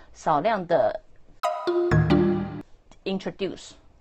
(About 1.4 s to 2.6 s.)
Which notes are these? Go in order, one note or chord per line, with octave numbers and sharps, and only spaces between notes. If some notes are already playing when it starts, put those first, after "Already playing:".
D#5 F5 B5 D#6
F4
D2 A2 D#3 G#6
G3 D4 F4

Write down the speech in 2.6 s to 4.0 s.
introduce，